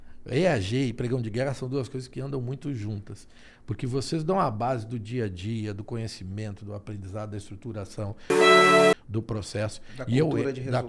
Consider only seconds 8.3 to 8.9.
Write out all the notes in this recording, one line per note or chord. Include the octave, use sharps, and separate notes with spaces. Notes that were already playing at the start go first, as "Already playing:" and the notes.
Already playing: D3 F#3
E5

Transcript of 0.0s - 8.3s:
EAG e pregão de guerra são duas coisas que andam muito juntas. Porque vocês dão a base do dia a dia, do conhecimento, do aprendizado, da estruturação,